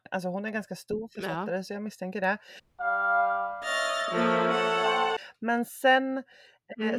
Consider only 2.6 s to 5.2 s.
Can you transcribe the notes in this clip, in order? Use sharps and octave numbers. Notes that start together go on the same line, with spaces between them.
G3 F5
C#5 D#5 E5 F6 A6
F3 A3 A#3
A4 F#5
C5 G5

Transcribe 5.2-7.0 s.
Men sen eh, Mm.